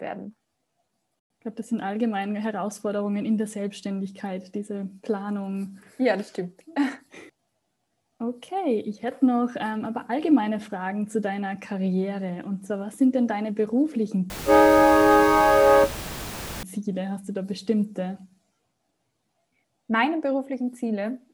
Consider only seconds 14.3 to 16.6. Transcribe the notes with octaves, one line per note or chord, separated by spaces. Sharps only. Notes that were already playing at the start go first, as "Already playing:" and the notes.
D#4 G#4 C#5